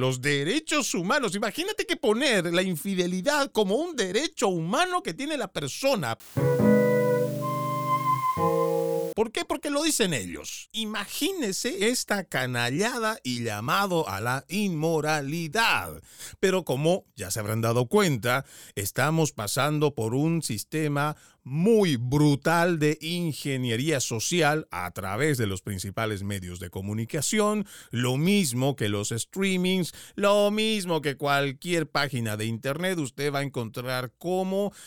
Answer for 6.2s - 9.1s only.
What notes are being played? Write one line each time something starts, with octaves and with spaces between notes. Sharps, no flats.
C#3 E3 B4
C3 D#3 G#3 B4 D5
C6
E3 A#4 C5 G#5